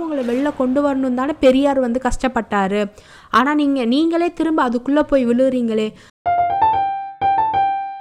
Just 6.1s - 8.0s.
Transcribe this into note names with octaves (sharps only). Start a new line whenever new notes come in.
F5
F5
G5
A5
G5
G5
A5
G5